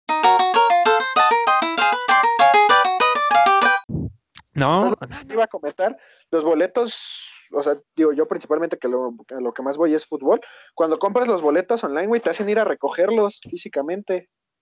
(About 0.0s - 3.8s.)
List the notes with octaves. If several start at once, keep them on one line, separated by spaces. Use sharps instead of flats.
D#4
F#4 A#4 C#5
F#4
A#4 C#5
F4
A4 C5 F5
C5
D#5 F#5 A5
A#4
D#5 G5 C6
E4
G#4 C5 F5
B4
D5 G5 C6
A#4
C#5 F5 G#5
G#4
B4 D5 G5
F#4
B4 D#5
D5
F5 G#5
G4
B4 D5 G5